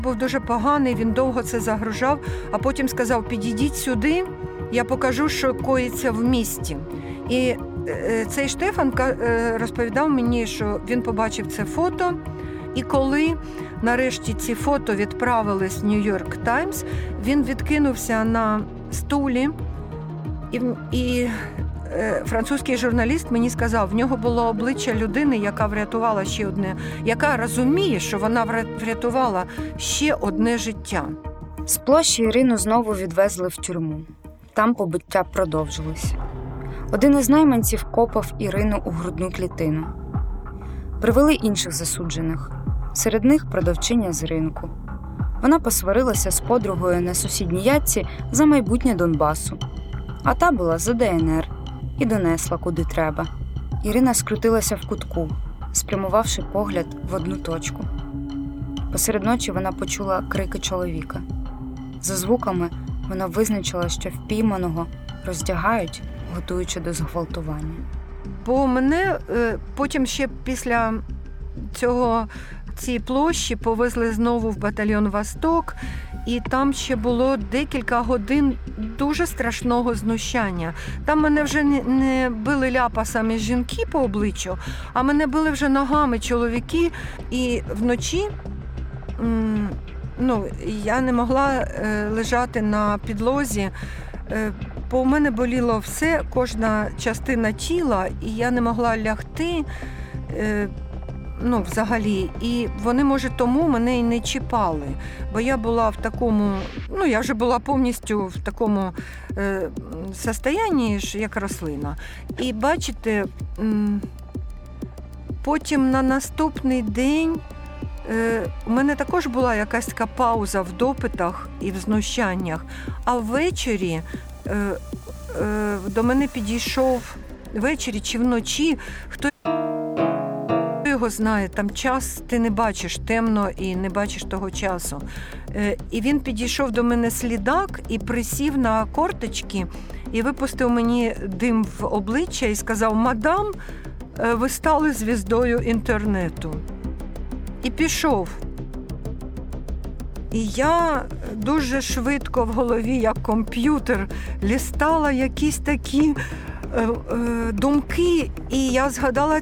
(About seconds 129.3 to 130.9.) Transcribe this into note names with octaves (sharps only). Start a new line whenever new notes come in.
D#3 A#3 E4
C#3 E3 G#3 B3
C#3 E3 A#3